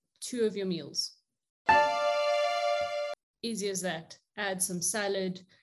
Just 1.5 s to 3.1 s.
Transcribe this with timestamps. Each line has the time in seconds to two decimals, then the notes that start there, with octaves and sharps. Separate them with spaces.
1.69 D5 F5 A5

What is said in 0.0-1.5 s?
two of your meals.